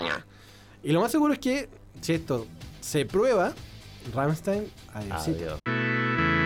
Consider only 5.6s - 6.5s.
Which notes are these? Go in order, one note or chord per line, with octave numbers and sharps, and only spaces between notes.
B2 A3 E4
E2 C#3 E3 A3